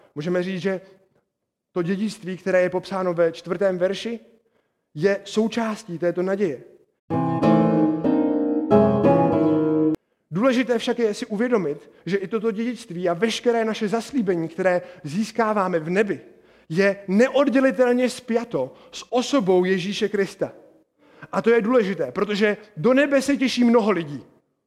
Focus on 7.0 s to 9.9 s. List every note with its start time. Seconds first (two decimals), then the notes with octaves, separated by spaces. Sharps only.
7.10 C3 E3
7.42 D#2 D#3 E3 A3 C5 D5
8.04 A#3 C4 D4 D#4
8.71 F#2 C3 G#3 G#4 E5
9.03 B2 E3 B3 C#4 F4 B4
9.32 D#3 E4